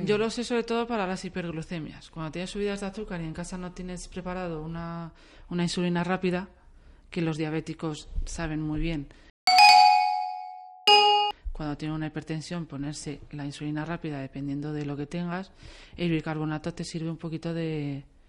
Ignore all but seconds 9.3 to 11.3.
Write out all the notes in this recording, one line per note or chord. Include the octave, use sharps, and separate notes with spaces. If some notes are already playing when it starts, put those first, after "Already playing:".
F#5
G#5
F#5
G#4 G#5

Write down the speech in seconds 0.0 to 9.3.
yo lo sé sobre todo para las hiperglucemias. Cuando tienes subidas de azúcar y en casa no tienes preparado una, una insulina rápida, que los diabéticos saben muy bien